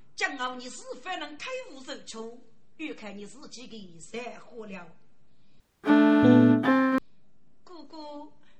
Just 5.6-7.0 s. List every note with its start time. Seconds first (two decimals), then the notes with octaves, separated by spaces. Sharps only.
5.84 A3 D4
6.23 A#2 B3 A4
6.64 C4 G#5 A6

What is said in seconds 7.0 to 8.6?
哥哥，